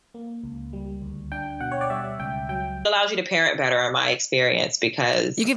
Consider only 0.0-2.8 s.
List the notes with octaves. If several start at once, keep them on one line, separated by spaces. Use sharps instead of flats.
A#3
C#2
G3
D2
D4 G5
B2 F#5
C#5
D5
G3 E5
C#2 G5
F#3 G5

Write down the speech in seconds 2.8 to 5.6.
allows you to parent better in my experience because you can